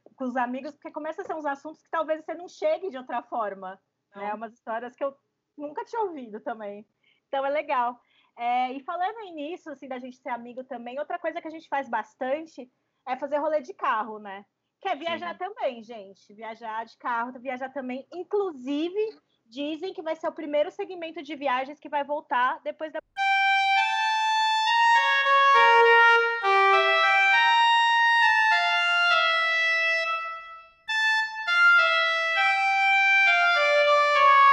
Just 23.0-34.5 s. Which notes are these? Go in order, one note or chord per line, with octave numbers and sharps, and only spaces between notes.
G5
A5
A#5
C#5
C#5
A#4
A#4
G4
E5
G5
A#5
A5
F5
E5
A5
F5
E5
G5
F5
D5
D5
C#5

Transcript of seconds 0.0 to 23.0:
com os amigos, porque começa a ser uns assuntos que talvez você não chegue de outra forma. Né? Umas histórias que eu nunca tinha ouvido também. Então é legal. É, e falando nisso, assim, da gente ser amigo também, outra coisa que a gente faz bastante é fazer rolê de carro, né? Que é viajar Sim. também, gente. Viajar de carro, viajar também. Inclusive, dizem que vai ser o primeiro segmento de viagens que vai voltar depois da